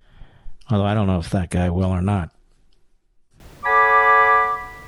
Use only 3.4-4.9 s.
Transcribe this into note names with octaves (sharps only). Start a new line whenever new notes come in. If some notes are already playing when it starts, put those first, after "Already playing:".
A4 C#5 F#5 G#5 B5 D6